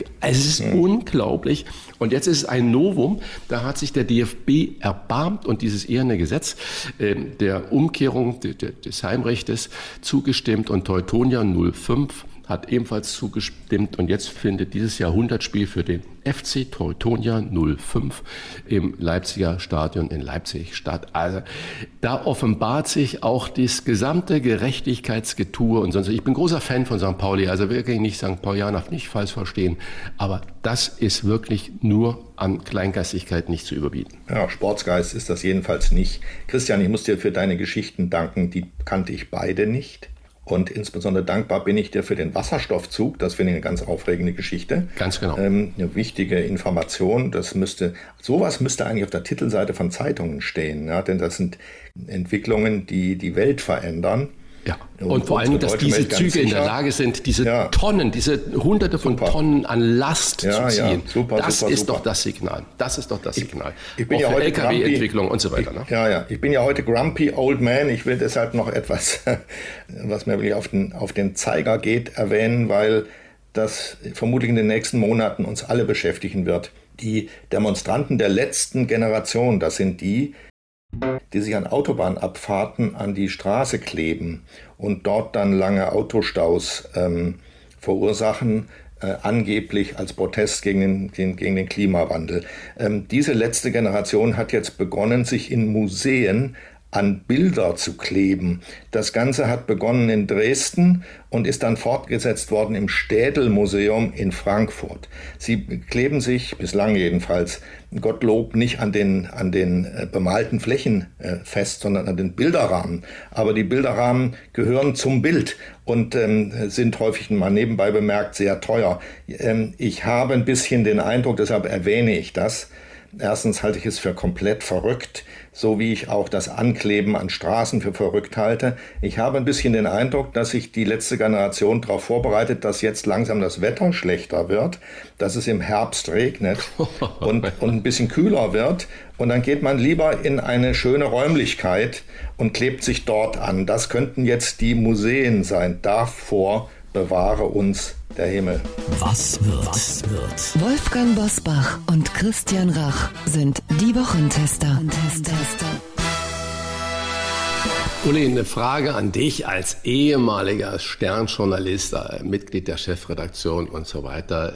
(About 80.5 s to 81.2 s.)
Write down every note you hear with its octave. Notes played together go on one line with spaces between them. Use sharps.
A#2
C3